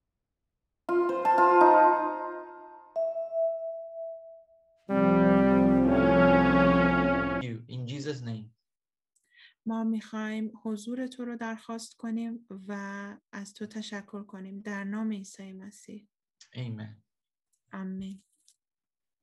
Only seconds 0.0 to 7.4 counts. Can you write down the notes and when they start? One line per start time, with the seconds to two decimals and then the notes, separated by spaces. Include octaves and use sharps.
0.89 F4
1.09 C5
1.25 A5
1.38 F4
1.61 D#4
2.96 E5
4.89 C2 F3 G3 C4
5.87 A2 C#4